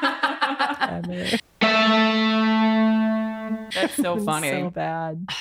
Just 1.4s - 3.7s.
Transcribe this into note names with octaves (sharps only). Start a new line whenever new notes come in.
A3 E5